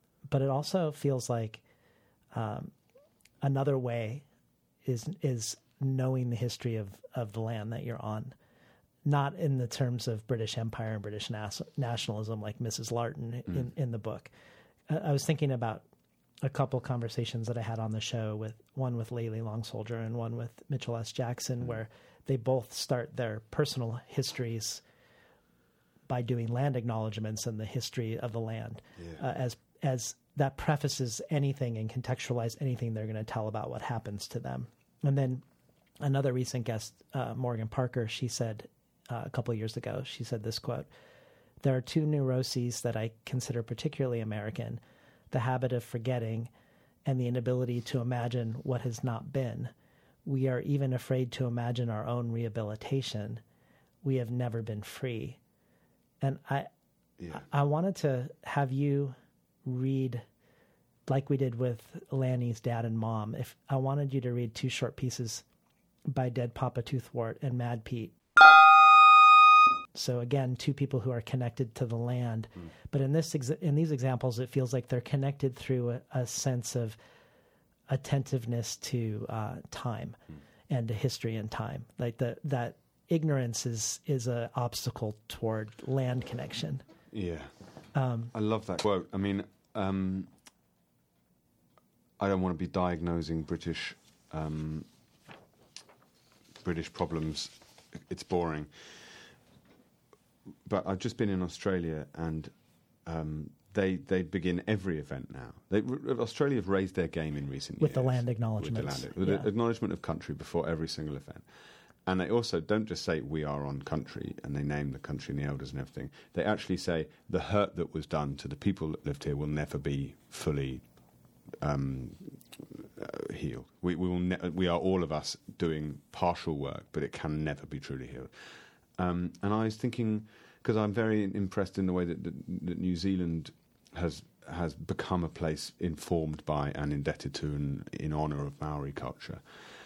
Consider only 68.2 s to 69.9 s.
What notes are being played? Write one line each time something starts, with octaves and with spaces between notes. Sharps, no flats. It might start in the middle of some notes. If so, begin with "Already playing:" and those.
G5 D#6 F6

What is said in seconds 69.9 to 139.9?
So again, two people who are connected to the land, but in this ex- in these examples, it feels like they're connected through a, a sense of attentiveness to uh, time and to history and time. Like the that ignorance is is a obstacle toward land connection. Yeah. I love that quote. I mean, um, I don't want to be diagnosing British um, British problems. It's boring. But I've just been in Australia, and um, they they begin every event now. They, Australia have raised their game in recent With years the land with the land- with yeah. the acknowledgement of country before every single event. And they also don't just say we are on country and they name the country and the elders and everything. They actually say the hurt that was done to the people that lived here will never be fully um, uh, healed. We, we will. Ne- we are all of us doing partial work, but it can never be truly healed. Um, and I was thinking because I'm very impressed in the way that, that, that New Zealand has has become a place informed by and indebted to and in honour of Maori culture.